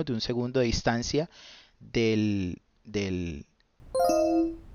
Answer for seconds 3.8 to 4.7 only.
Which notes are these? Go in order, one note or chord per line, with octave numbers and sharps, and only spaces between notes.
E4 C5 D#5 F5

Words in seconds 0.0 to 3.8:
de un segundo de distancia del, del,